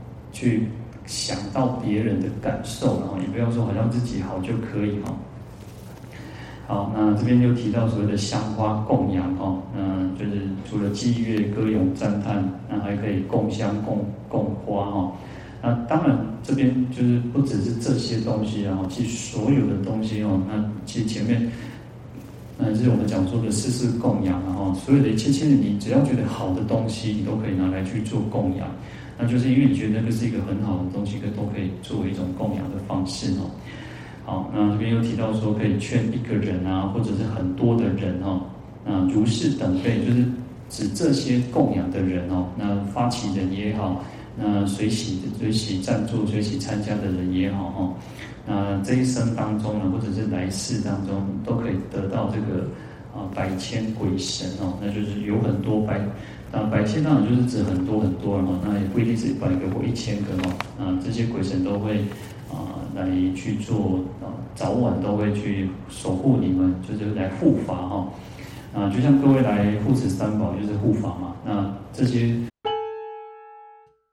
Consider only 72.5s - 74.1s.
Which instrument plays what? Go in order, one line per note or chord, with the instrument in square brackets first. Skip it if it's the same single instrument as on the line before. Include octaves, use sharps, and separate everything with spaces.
[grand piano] A4 G#5 F#7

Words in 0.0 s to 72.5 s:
去想到别人的感受，然后也不要说好像自己好就可以哈。好，那这边就提到所谓的香花供养哦，嗯，就是除了祭乐、歌咏、赞叹，那还可以供香、供供花哈。那当然这边就是不只是这些东西啊，其实所有的东西哦，那其实前面，那是我们讲说的四事供养然后所有的一切，其实你只要觉得好的东西，你都可以拿来去做供养，那就是因为你觉得那个是一个很好的东西，可都可以作为一种供养的方式哦。好，那这边又提到说，可以劝一个人啊，或者是很多的人哦，那如是等辈，就是指这些供养的人哦，那发起人也好，那随喜随喜赞助、随喜参加的人也好哦，那这一生当中呢，或者是来世当中，都可以得到这个啊百千鬼神哦，那就是有很多百，那百千当然就是指很多很多了嘛，那也不一定是一百个或一千个哦，啊这些鬼神都会啊。来去做，早晚都会去守护你们，就是来护法哈。啊，就像各位来护持三宝，就是护法嘛。那这些